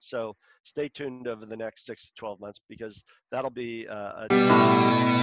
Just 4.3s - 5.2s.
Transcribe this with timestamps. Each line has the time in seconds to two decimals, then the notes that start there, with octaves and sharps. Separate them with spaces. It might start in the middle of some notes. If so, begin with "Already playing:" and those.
Already playing: B2 G3
4.50 A2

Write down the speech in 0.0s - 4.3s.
So stay tuned over the next six to 12 months because that'll be uh, a